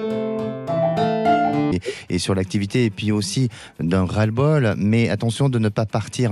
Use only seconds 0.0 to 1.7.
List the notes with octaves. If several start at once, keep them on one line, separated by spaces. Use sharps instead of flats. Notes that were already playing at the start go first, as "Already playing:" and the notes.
Already playing: A3
C3
C3
E3 E5
G5
A3 F5
D4 F5
G5
D3